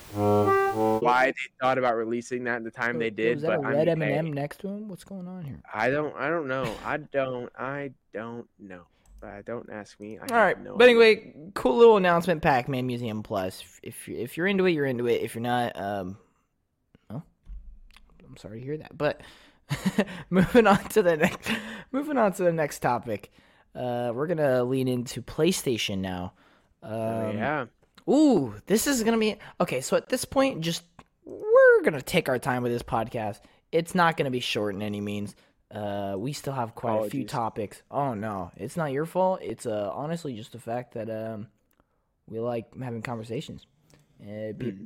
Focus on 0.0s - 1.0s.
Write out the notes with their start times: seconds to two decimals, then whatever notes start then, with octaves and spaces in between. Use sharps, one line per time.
0.11 G#2
0.45 G4
0.70 A2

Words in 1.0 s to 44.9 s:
why they thought about releasing that at the time they did Was that but a red I'm, M&M hey, next to him? What's going on here? i don't i don't know i don't i don't know uh, don't ask me I All right, no but idea. anyway, cool little announcement. Pac-Man Museum Plus. If if you're into it, you're into it. If you're not, um, I'm sorry to hear that. But moving on to the next, moving on to the next topic. Uh, we're gonna lean into PlayStation now. Um, Oh, yeah Ooh, this is gonna be okay. So at this point, just we're gonna take our time with this podcast. It's not gonna be short in any means. Uh, we still have quite a few topics. Oh no, it's not your fault. It's uh honestly just the fact that um we like having conversations. Uh, pe- Hmm.